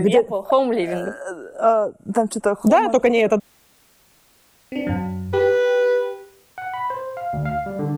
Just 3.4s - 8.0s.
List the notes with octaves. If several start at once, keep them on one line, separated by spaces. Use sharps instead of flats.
C4 D4
F#2 F#3
G4 B4
F#5
B5
C5
F5
D2
F5
G3
D3